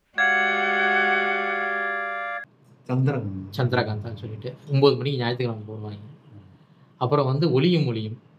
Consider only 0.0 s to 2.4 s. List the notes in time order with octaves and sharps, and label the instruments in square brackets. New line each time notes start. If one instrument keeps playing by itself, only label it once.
[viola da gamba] G#3 F#4 G4 [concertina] D5 F5 [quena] F#5 [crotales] G#6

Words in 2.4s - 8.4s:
சந்திரன் சந்திரகாந்தான்னு சொல்லிட்டு ஒன்பது மணிக்கு ஞாயிற்றுக்கிழமை போடுவாங்க. அப்புறம் வந்து ஒளியும் ஒளியும்.